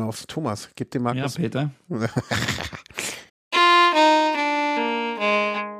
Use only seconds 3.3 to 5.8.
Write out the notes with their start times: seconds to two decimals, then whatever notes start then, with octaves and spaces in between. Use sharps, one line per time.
3.53 F4
3.94 D#4
4.36 D4
4.77 A#3
5.19 G#3